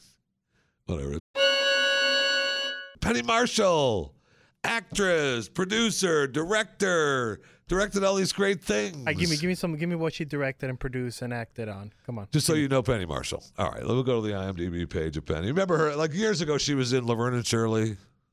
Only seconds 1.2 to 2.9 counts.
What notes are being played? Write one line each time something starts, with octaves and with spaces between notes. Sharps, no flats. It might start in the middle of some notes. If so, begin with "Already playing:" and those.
C#5 F#6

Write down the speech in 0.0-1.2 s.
Whatever.